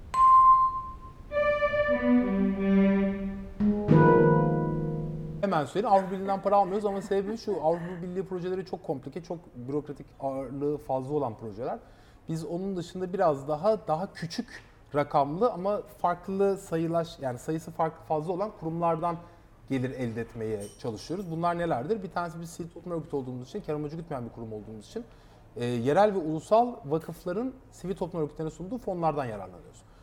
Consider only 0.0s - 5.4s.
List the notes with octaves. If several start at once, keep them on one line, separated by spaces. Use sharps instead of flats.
C6
D5
B3
G3
G3
G#3
D#3 F3 A#3 D#4 B4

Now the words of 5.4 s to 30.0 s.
Hemen söyleyeyim. Avrupa Birliği'nden para almıyoruz ama sebebi şu. Avrupa Birliği projeleri çok komplike, çok bürokratik ağırlığı fazla olan projeler. Biz onun dışında biraz daha daha küçük rakamlı ama farklı sayılaş yani sayısı farklı fazla olan kurumlardan gelir elde etmeye çalışıyoruz. Bunlar nelerdir? Bir tanesi biz sivil toplum örgütü olduğumuz için, kar amacı gütmeyen bir kurum olduğumuz için e, yerel ve ulusal vakıfların sivil toplum örgütlerine sunduğu fonlardan yararlanıyoruz.